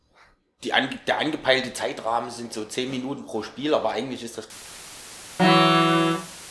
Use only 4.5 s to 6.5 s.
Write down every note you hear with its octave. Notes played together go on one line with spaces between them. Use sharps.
E3 F#3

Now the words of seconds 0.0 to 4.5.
die ange der angepeilte Zeitrahmen sind so 10 Minuten pro Spiel, aber eigentlich ist das,